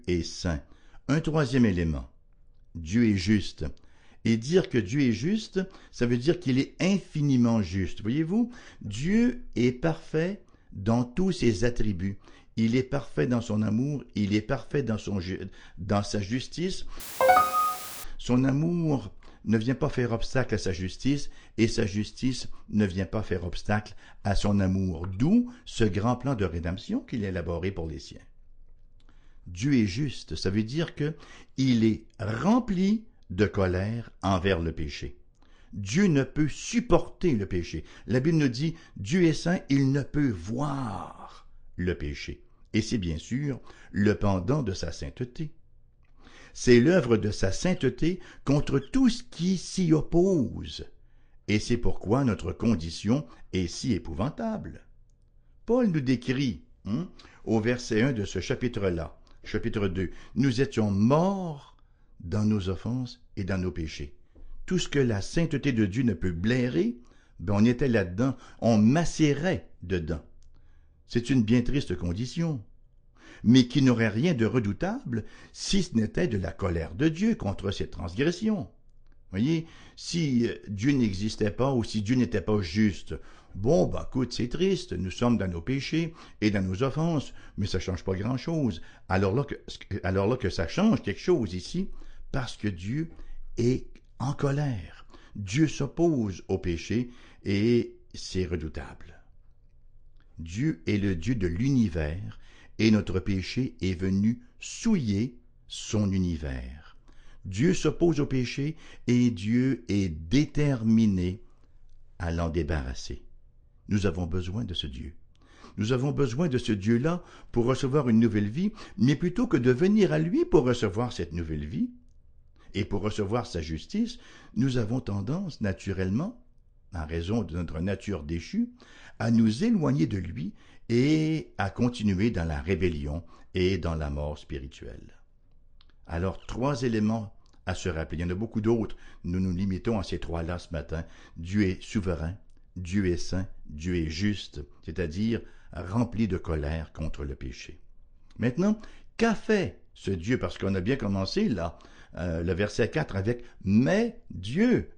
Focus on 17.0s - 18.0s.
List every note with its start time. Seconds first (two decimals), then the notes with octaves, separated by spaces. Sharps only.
17.21 C5
17.28 F#5
17.36 D#6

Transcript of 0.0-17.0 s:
est saint. Un troisième élément, Dieu est juste. Et dire que Dieu est juste, ça veut dire qu'il est infiniment juste. Voyez-vous, Dieu est parfait dans tous ses attributs. Il est parfait dans son amour, il est parfait dans, son, dans sa justice.